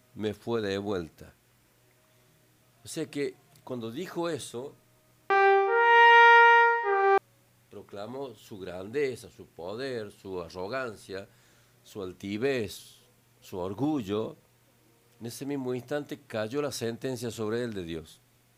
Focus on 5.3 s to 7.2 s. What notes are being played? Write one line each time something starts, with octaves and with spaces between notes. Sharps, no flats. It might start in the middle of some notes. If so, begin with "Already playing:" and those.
Already playing: G4
A#4
G4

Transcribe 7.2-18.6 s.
proclamó su grandeza, su poder, su arrogancia, su altivez, su orgullo. En ese mismo instante cayó la sentencia sobre él de Dios.